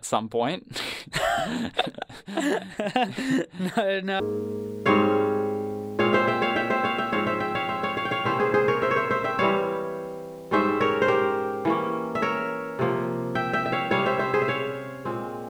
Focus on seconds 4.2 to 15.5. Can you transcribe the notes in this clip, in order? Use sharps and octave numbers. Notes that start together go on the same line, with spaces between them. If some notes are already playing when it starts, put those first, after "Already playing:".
Already playing: G#2 A#3
G#2 G3 C4 C#5 F5
A#2 G#3 C4 C#5 F5
C5 E5
E5 G5
C#5 F5
E5 G5
C5 E5
C#5 F5
E5 G5
G#2 F3 C4 C#5 F5
C5 E5
E5 G5
C#5 F5
C5 E5
C#5 F5
C#5 F5
G5
C#5 F5
C3 E3 A#3 C#4 C5 E5
G#4 C5
G#4 C5
A#4 C#5
C5 E5
C#5
C5 E5
C5 E5
E5 G5
E3 G3 C4 C#5 F5
G#2 G3 C#4 C5 E5
A#4 C#5
C5
G4 A#4
E3 A#3 C#4
E5
A#4 C#5
C3 F3 A#3
E5 G5
E5 G5
E5
C#5 F5
C3 G3 C#4 C#5 F5
C5 E5
C5 E5
G#4 C5
E5
C#5 F5
A#2 G#3 C4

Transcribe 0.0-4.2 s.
some point? No, no,